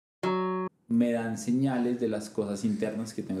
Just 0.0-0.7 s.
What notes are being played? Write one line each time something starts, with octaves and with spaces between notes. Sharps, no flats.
F#3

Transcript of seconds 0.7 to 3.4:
me dan señales de las cosas internas que tengo.